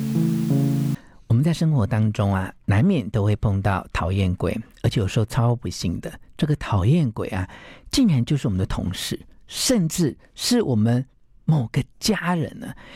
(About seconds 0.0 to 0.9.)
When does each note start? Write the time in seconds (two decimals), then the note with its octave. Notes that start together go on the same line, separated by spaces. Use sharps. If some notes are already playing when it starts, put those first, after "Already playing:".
Already playing: C#3 A3
0.15 E3
0.51 C#3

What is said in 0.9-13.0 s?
我们在生活当中啊，难免都会碰到讨厌鬼，而且有时候超不幸的，这个讨厌鬼啊，竟然就是我们的同事，甚至是我们某个家人呢。